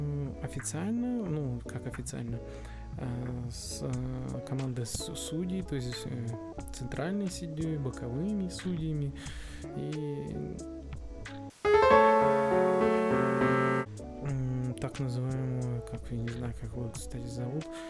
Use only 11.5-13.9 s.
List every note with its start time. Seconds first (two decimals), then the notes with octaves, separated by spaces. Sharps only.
11.65 G#4
11.74 A4
11.82 C5
11.90 A3 A4 C#5
12.21 C#3
12.51 F#3
12.81 A3
13.11 C3
13.41 C3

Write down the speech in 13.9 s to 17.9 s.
так называемую, как я не знаю, как его, кстати, зовут,